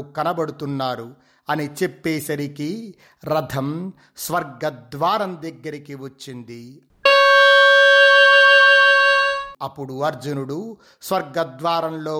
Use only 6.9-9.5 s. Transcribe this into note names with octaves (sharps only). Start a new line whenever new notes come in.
C#5 G6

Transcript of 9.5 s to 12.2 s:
అప్పుడు అర్జునుడు స్వర్గద్వారంలో